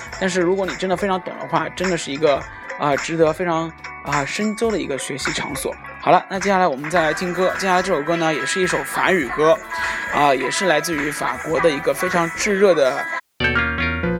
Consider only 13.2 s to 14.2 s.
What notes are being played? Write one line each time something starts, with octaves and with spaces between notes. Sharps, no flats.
D#2 B2 A4 C#5 D5 G6
A#3 C#4 F4 F6
E2 C#4 F4 A#4
A#1 F3 B4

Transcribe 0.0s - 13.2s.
但是如果你真的非常懂的话，真的是一个啊值得非常啊深究的一个学习场所。好了，那接下来我们再来听歌。接下来这首歌呢，也是一首法语歌，啊，也是来自于法国的一个非常炙热的